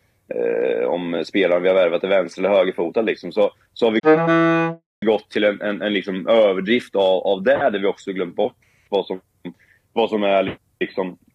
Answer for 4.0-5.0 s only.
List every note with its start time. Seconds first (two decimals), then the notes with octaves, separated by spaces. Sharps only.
4.06 D#3
4.16 E3
4.26 E3